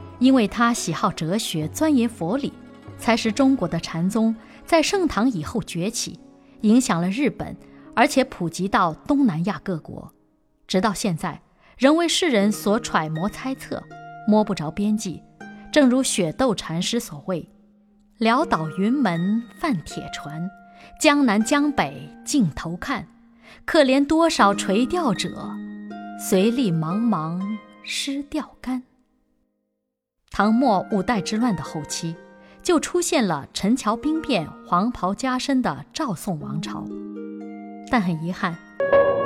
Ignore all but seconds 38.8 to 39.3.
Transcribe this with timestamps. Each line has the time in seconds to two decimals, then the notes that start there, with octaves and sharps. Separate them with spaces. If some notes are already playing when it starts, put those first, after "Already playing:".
Already playing: C#5
38.93 C#5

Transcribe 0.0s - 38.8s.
因为他喜好哲学，钻研佛理，才使中国的禅宗在盛唐以后崛起，影响了日本，而且普及到东南亚各国，直到现在仍为世人所揣摩猜测，摸不着边际。正如雪窦禅师所谓：“潦倒云门泛铁船，江南江北尽头看。”可怜多少垂钓者，随力茫茫失钓竿。唐末五代之乱的后期，就出现了陈桥兵变、黄袍加身的赵宋王朝。但很遗憾，